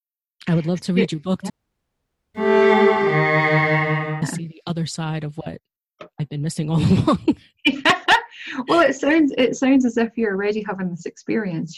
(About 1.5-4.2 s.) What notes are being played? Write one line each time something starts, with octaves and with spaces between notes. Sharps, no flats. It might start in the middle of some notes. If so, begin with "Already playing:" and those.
A3 G4
D#3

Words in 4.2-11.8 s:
to see the other side of what I've been missing all along. well, it sounds it sounds as if you're already having this experience.